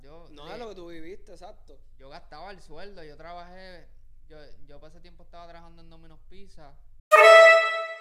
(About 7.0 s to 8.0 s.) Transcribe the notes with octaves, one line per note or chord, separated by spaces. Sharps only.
D#5
A4
E5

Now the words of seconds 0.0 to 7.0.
Yo, no de- es lo que tú viviste, exacto. yo gastaba el sueldo, yo trabajé, yo, yo por ese tiempo estaba trabajando en Domino's Pizza